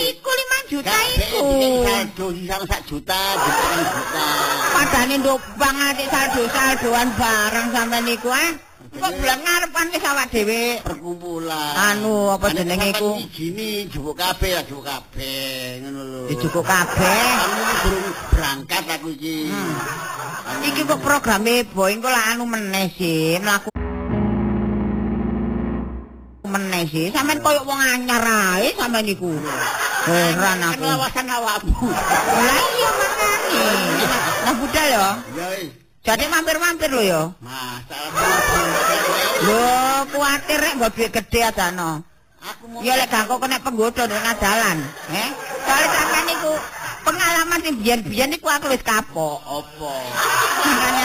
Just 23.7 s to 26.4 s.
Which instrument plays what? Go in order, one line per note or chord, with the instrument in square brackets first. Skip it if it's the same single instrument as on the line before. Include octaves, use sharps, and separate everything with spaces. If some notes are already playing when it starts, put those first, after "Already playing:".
[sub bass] B1 [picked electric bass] E2
[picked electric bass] D#2 A#2 G#3